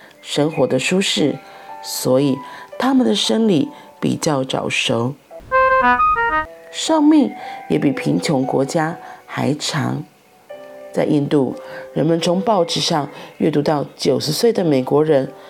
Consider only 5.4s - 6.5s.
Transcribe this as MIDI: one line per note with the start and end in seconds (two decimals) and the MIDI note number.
5.52 5.68 72
5.70 5.80 72
5.82 5.92 59
5.99 6.16 87
6.16 6.29 70
6.30 6.39 63